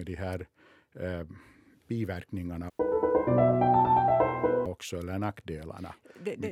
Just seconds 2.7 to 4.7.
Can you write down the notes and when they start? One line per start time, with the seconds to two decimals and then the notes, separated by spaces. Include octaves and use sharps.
2.79 B4
2.92 A4
3.03 B4
3.15 C5
3.27 B2 F#3 D5
3.38 E5
3.50 E5
3.61 G5
3.74 A5
3.85 A5
3.96 G5
4.08 E5
4.20 C5
4.44 B4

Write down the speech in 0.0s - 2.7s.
med de här eh, biverkningarna